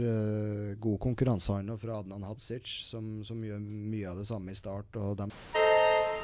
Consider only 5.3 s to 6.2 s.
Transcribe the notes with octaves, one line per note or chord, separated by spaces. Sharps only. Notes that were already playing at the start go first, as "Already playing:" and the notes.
A4 C5 D#5 A#5